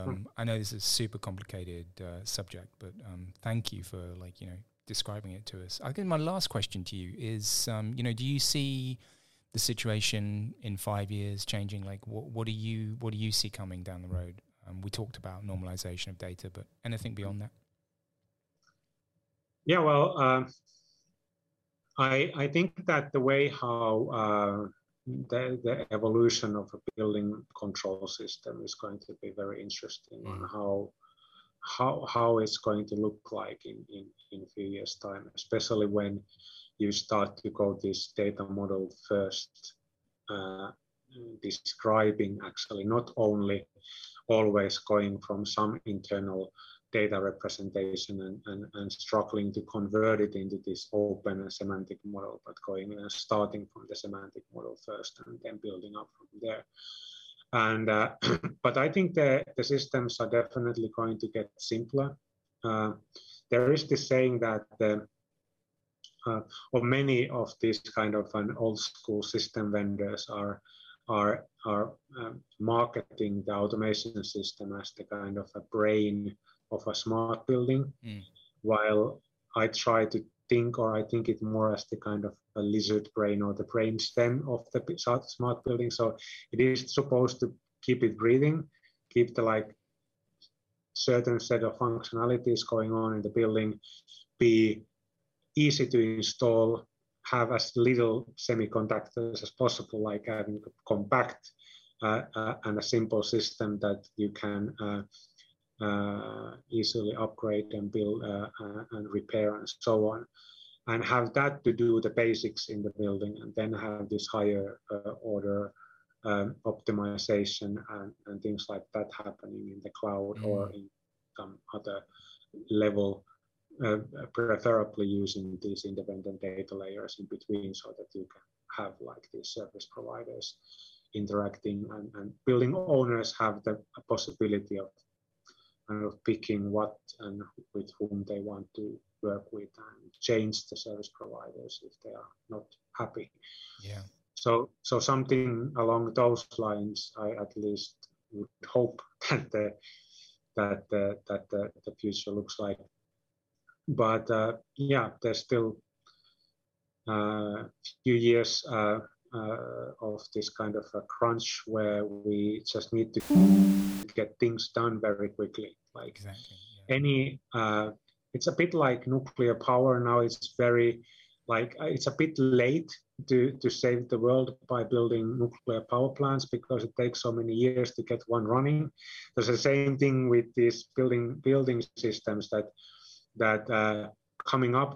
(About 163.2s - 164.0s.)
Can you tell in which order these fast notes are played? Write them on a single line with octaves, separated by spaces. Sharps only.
D4 F#3 G3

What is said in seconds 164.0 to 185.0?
get things done very quickly like exactly, yeah. any. Uh, it's a bit like nuclear power now. It's very like uh, it's a bit late to, to save the world by building nuclear power plants because it takes so many years to get one running. There's the same thing with these building building systems that that uh, coming up